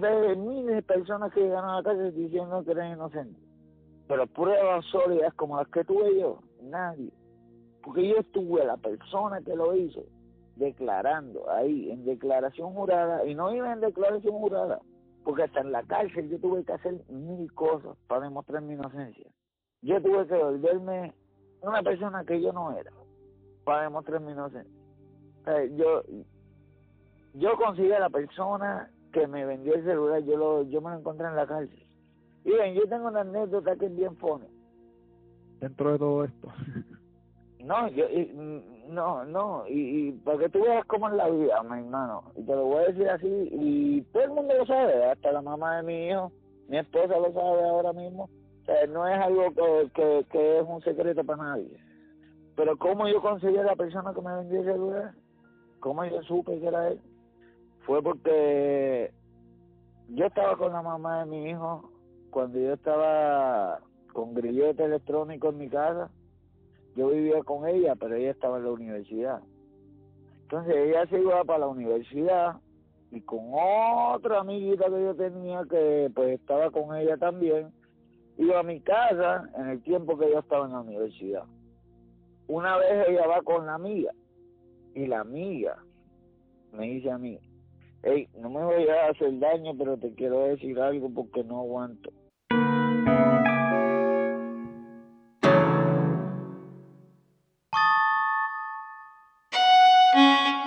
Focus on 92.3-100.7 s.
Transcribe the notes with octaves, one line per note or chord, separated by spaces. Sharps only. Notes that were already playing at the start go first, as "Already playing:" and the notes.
D3 A#3 D#4 B4
C#3 B3 E5
G#5 D6
F4 G4 C#5
C#3 E3 F#3 A3 D4
A5 C#6 D#6 A6
F#5
C#4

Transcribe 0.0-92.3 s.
veces miles de personas que llegaron a la calle diciendo que eran inocentes. Pero pruebas sólidas como las que tuve yo nadie. Porque yo estuve la persona que lo hizo declarando ahí en declaración jurada y no iba en declaración jurada porque hasta en la cárcel yo tuve que hacer mil cosas para demostrar mi inocencia. Yo tuve que volverme una persona que yo no era para demostrar mi inocencia. yo yo conseguí a la persona que me vendió el celular, yo lo yo me lo encontré en la cárcel. Y bien, yo tengo una anécdota que es bien funny. Dentro de todo esto. No, yo, no, no, y, y para que tú veas cómo es la vida, mi hermano, y te lo voy a decir así, y todo el mundo lo sabe, hasta la mamá de mi hijo, mi esposa lo sabe ahora mismo, no es algo que, que, es un secreto para nadie. Pero cómo yo conseguí a la persona que me vendió ese lugar, cómo yo supe que era él, fue porque yo estaba con la mamá de mi hijo cuando yo estaba con grillete electrónico en mi casa yo vivía con ella, pero ella estaba en la universidad. Entonces ella se iba para la universidad y con otra amiguita que yo tenía que pues estaba con ella también, iba a mi casa en el tiempo que yo estaba en la universidad. Una vez ella va con la amiga y la amiga me dice a mí, hey, no me voy a hacer daño, pero te quiero decir algo porque no aguanto.